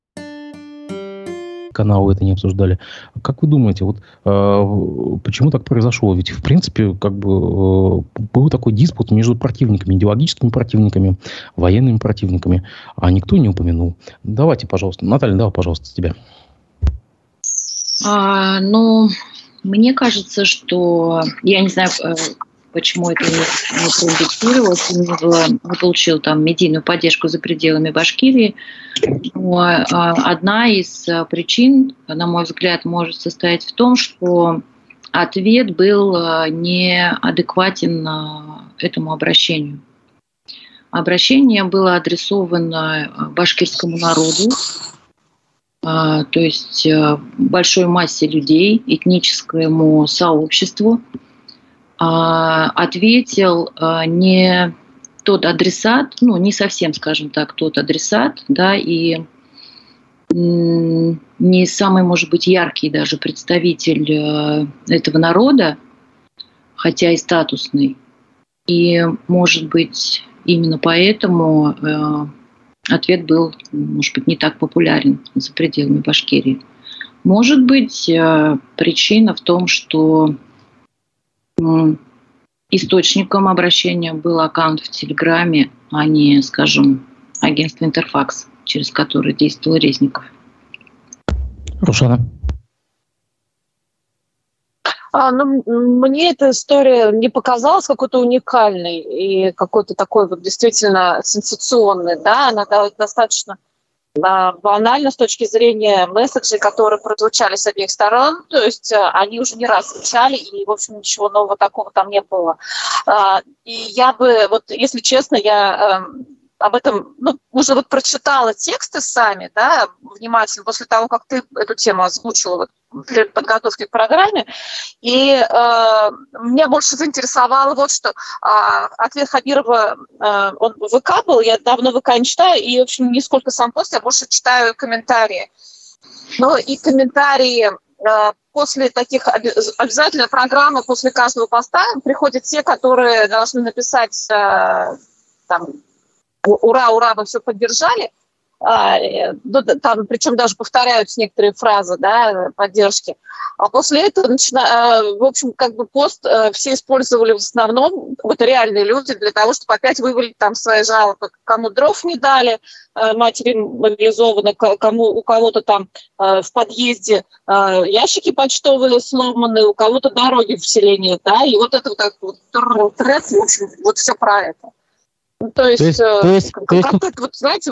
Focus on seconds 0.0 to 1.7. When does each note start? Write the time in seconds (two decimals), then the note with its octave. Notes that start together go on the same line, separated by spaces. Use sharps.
0.17 D4
0.53 D4
0.89 G3
1.26 F4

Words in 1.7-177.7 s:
каналы это не обсуждали. Как вы думаете, вот э, почему так произошло? Ведь, в принципе, как бы э, был такой диспут между противниками, идеологическими противниками, военными противниками, а никто не упомянул. Давайте, пожалуйста. Наталья, давай, пожалуйста, тебя. А, ну, мне кажется, что я не знаю, э, почему это не, не проиндексировалось, не, не получил там медийную поддержку за пределами Башкирии. Но а, одна из э, причин, на мой взгляд, может состоять в том, что ответ был неадекватен этому обращению. Обращение было адресовано башкирскому народу, а, то есть большой массе людей, этническому сообществу, а, ответил а, не тот адресат, ну, не совсем, скажем так, тот адресат, да, и не самый, может быть, яркий даже представитель э, этого народа, хотя и статусный. И, может быть, именно поэтому э, ответ был, может быть, не так популярен за пределами Башкирии. Может быть, э, причина в том, что источником обращения был аккаунт в Телеграме, а не, скажем, агентство Интерфакс, через которое действовал Резников. Рушана. А, ну, мне эта история не показалась какой-то уникальной и какой-то такой вот действительно сенсационной. Да? Она достаточно банально с точки зрения месседжей, которые прозвучали с обеих сторон. То есть а, они уже не раз звучали, и, в общем, ничего нового такого там не было. А, и я бы, вот если честно, я эм, об этом ну, уже вот прочитала тексты сами, да, внимательно, после того, как ты эту тему озвучила вот, для подготовки к программе. И э, меня больше заинтересовало вот что. Э, ответ Хабирова, э, он ВК был, я давно ВК не читаю, и, в общем, не сколько сам пост, я больше читаю комментарии. Ну и комментарии э, после таких обязательно программы, после каждого поста приходят те, которые должны написать э, там, ура, ура, мы все поддержали. А, э, ну, там, причем даже повторяются некоторые фразы да, поддержки. А после этого, начина... А, в общем, как бы пост э, все использовали в основном, вот реальные люди, для того, чтобы опять вывалить там свои жалобы. Кому дров не дали, э, матери мобилизованы, кому, у кого-то там в подъезде ящики почтовые сломаны, у кого-то дороги в селении, да, и вот это вот так вот тресс, в общем, вот все про это. Ну, то есть, то есть, э, то есть, как, то есть как это, вот, знаете,